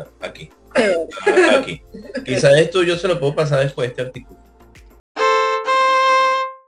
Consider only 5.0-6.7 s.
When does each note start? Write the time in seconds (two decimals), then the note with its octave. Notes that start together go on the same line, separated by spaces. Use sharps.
5.17 A4 C5
5.65 C5